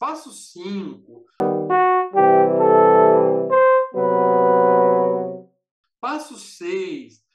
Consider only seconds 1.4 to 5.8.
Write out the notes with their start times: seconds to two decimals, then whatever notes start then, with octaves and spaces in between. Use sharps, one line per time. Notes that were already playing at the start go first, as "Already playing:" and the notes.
Already playing: D#3 G3 B3
1.69 F#4
2.14 C3 E3 G3 G4
2.59 A4
3.49 C5
3.94 C3 F#3 B3 B4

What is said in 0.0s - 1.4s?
Passo 5,